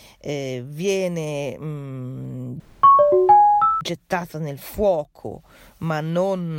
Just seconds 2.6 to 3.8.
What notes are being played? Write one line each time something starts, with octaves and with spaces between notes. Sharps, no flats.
C#6
D5
F#4
G#5
E6